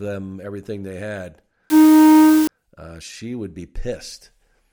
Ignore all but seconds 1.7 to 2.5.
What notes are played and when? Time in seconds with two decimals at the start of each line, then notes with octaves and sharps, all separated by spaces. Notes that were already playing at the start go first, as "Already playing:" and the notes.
1.72 D#4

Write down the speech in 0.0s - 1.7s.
them everything they had,